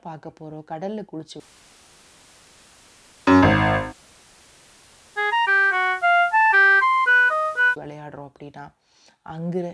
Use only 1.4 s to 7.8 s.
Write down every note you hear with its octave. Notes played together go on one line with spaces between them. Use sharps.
F#2
G#1
G#4
A#5
G4
F#4
F5
A5
G4
C6
B4
D#5
B4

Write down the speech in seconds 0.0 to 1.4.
பார்க்க போகிறோம் கடலில் குளித்து